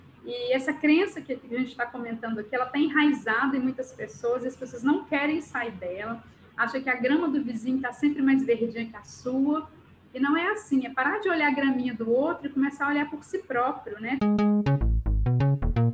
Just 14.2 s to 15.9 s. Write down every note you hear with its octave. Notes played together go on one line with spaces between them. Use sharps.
G#3
G#3
C#3
A1
G#1
B2
C#3
D#1
A#2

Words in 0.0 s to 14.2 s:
E essa crença que a gente está comentando aqui, ela está enraizada em muitas pessoas, e as pessoas não querem sair dela, acham que a grama do vizinho está sempre mais verdinha que a sua, e não é assim, é parar de olhar a graminha do outro e começar a olhar por si próprio, né?